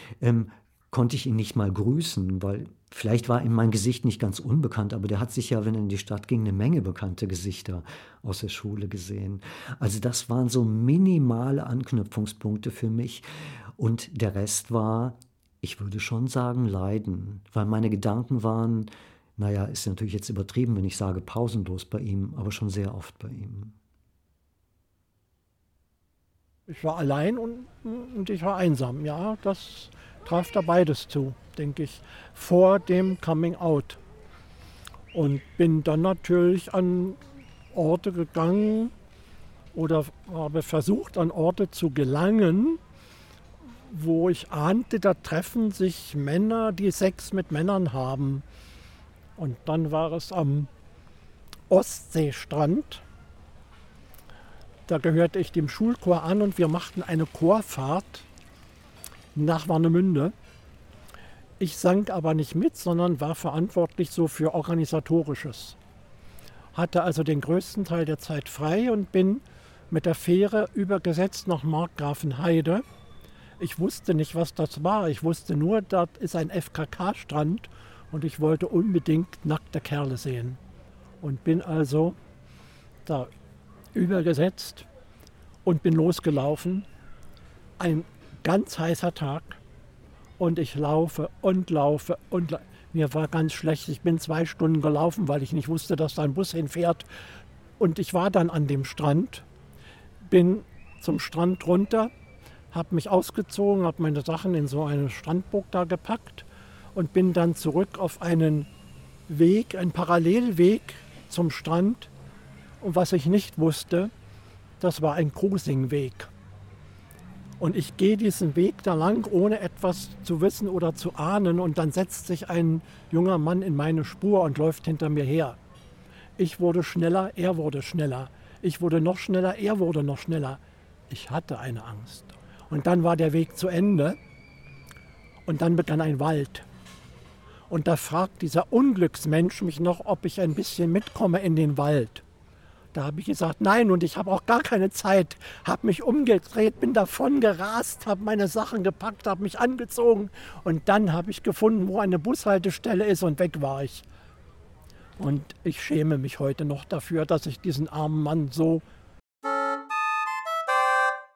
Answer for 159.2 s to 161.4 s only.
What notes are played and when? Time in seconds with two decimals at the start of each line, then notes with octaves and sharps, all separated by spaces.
159.44 C#4 A4
159.90 A5 D#6
160.27 A5 C6
160.46 E5
160.68 C5 D5 G5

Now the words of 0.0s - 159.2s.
ähm, konnte ich ihn nicht mal grüßen, weil vielleicht war ihm mein Gesicht nicht ganz unbekannt, aber der hat sich ja, wenn er in die Stadt ging, eine Menge bekannte Gesichter aus der Schule gesehen. Also das waren so minimale Anknüpfungspunkte für mich. Und der Rest war, ich würde schon sagen, Leiden, weil meine Gedanken waren, naja, ist natürlich jetzt übertrieben, wenn ich sage pausenlos bei ihm, aber schon sehr oft bei ihm. Ich war allein und, und ich war einsam, ja, das traf da beides zu, denke ich, vor dem Coming Out. Und bin dann natürlich an Orte gegangen oder habe versucht, an Orte zu gelangen, wo ich ahnte, da treffen sich Männer, die Sex mit Männern haben. Und dann war es am Ostseestrand. Da gehörte ich dem Schulchor an und wir machten eine Chorfahrt nach Warnemünde. Ich sang aber nicht mit, sondern war verantwortlich so für organisatorisches. Hatte also den größten Teil der Zeit frei und bin mit der Fähre übergesetzt nach Markgrafenheide. Ich wusste nicht, was das war. Ich wusste nur, das ist ein FKK-Strand und ich wollte unbedingt nackte Kerle sehen. Und bin also da übergesetzt und bin losgelaufen. Ein ganz heißer Tag und ich laufe und laufe und la mir war ganz schlecht. Ich bin zwei Stunden gelaufen, weil ich nicht wusste, dass da ein Bus hinfährt. Und ich war dann an dem Strand, bin zum Strand runter, habe mich ausgezogen, habe meine Sachen in so eine Strandburg da gepackt und bin dann zurück auf einen Weg, einen Parallelweg zum Strand. Und was ich nicht wusste, das war ein Cruisingweg. Und ich gehe diesen Weg da lang, ohne etwas zu wissen oder zu ahnen. Und dann setzt sich ein junger Mann in meine Spur und läuft hinter mir her. Ich wurde schneller, er wurde schneller. Ich wurde noch schneller, er wurde noch schneller. Ich hatte eine Angst. Und dann war der Weg zu Ende. Und dann begann ein Wald. Und da fragt dieser Unglücksmensch mich noch, ob ich ein bisschen mitkomme in den Wald. Da habe ich gesagt, nein, und ich habe auch gar keine Zeit. Habe mich umgedreht, bin davon gerast, habe meine Sachen gepackt, habe mich angezogen und dann habe ich gefunden, wo eine Bushaltestelle ist und weg war ich. Und ich schäme mich heute noch dafür, dass ich diesen armen Mann so